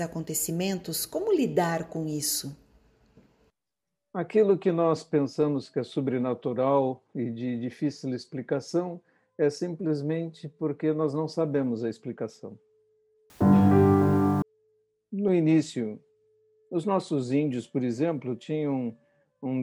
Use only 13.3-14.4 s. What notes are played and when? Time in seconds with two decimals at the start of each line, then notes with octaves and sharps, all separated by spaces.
13.41 G2 D3
13.71 G4
14.01 D3